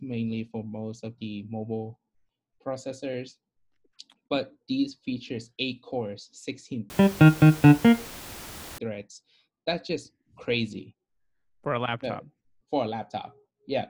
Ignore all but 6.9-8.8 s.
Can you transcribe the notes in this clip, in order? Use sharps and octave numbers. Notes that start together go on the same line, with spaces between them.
G3
D#3
D#3
D3
A#3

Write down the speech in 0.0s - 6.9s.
mainly for most of the mobile processors. But these features eight cores, 16